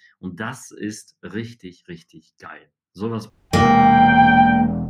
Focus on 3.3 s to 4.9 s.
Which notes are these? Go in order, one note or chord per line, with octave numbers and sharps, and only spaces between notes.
E1 C3 G#3 A#3 G5